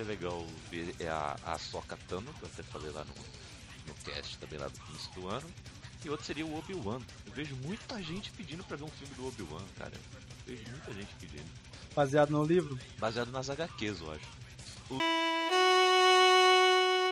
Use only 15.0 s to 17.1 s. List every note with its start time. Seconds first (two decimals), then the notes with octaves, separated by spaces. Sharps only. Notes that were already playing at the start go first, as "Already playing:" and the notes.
Already playing: E4
15.50 F#4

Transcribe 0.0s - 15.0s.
legal ver é a, a Sokka Tano, que eu até falei lá no, no cast também lá do início do ano. E outro seria o Obi-Wan. Eu vejo muita gente pedindo pra ver um filme do Obi-Wan, cara. Eu vejo muita gente pedindo. Baseado no livro. Baseado nas HQs, eu acho. O